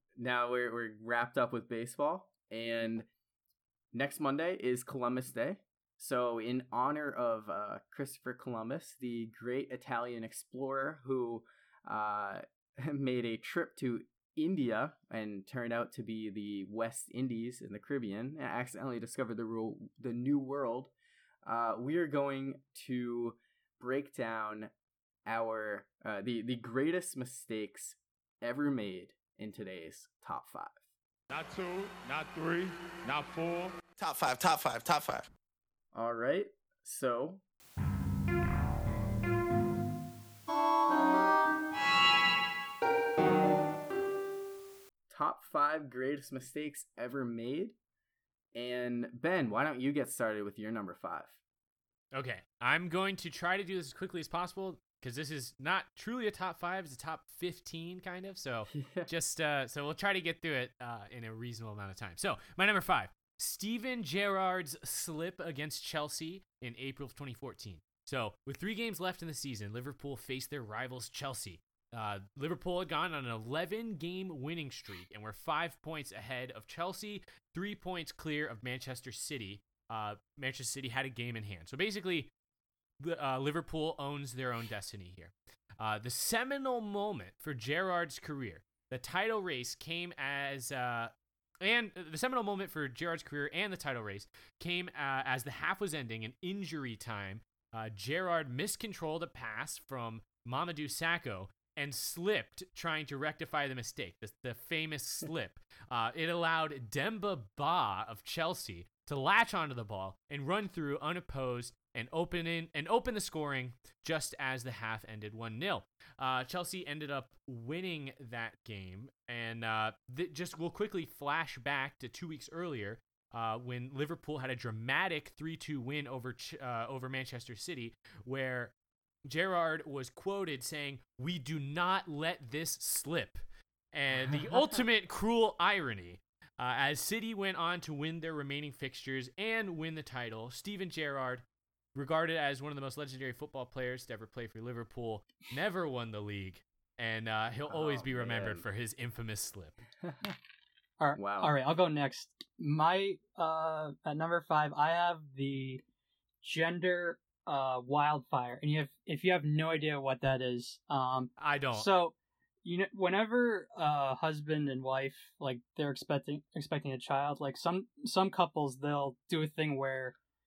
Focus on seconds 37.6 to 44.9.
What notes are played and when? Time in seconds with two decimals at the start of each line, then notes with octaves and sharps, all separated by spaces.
37.77 G1 C2 F#2
38.28 F4
38.43 D#1
38.86 A2 G3
39.23 F4
39.50 G#2 D#3 B3
40.48 D4 E4 C#6
40.89 F#3 C#4 D#4
41.13 G4
41.74 G#5 B5 C#6 E6 F6
42.82 A#4 G5
43.18 D#3 F#3
43.44 D4
43.90 G4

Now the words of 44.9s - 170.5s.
top five greatest mistakes ever made. And Ben, why don't you get started with your number five? Okay, I'm going to try to do this as quickly as possible because this is not truly a top five; it's a top fifteen kind of. So just uh, so we'll try to get through it uh, in a reasonable amount of time. So my number five, Steven Gerrard's slip against Chelsea in April of 2014. So with three games left in the season, Liverpool faced their rivals Chelsea. Uh, Liverpool had gone on an 11 game winning streak and were five points ahead of Chelsea, three points clear of Manchester City. Uh, Manchester City had a game in hand. So basically, uh, Liverpool owns their own destiny here. Uh, the seminal moment for Gerrard's career, the title race came as. Uh, and the seminal moment for Gerrard's career and the title race came uh, as the half was ending in injury time. Uh, Gerrard miscontrolled a pass from Mamadou Sakho and slipped trying to rectify the mistake, the, the famous slip. Uh, it allowed Demba Ba of Chelsea to latch onto the ball and run through unopposed and open in and open the scoring just as the half ended 1-0. Uh, Chelsea ended up winning that game and uh, th- just we'll quickly flash back to 2 weeks earlier uh, when Liverpool had a dramatic 3-2 win over Ch- uh, over Manchester City where Gerrard was quoted saying, "We do not let this slip." And the ultimate cruel irony uh, as City went on to win their remaining fixtures and win the title, Steven Gerrard, regarded as one of the most legendary football players to ever play for Liverpool, never won the league, and uh, he'll always Oh, be remembered man. for his infamous slip. All right, Wow. all right, I'll go next. My uh at number five, I have the gender uh wildfire, and you have if you have no idea what that is, um, I don't. so you know whenever uh husband and wife like they're expecting expecting a child, like some some couples they'll do a thing where